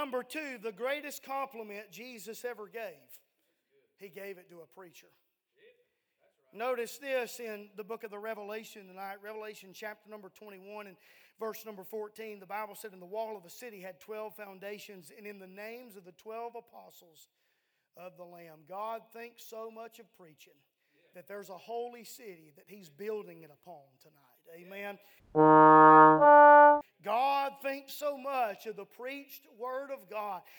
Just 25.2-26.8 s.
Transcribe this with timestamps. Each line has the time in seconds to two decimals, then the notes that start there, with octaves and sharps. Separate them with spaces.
25.37 D#3
26.20 D4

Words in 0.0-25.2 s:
Number two, the greatest compliment Jesus ever gave, he gave it to a preacher. Notice this in the book of the Revelation tonight, Revelation chapter number 21 and verse number 14. The Bible said, In the wall of the city had 12 foundations, and in the names of the 12 apostles of the Lamb. God thinks so much of preaching that there's a holy city that He's building it upon tonight. Amen.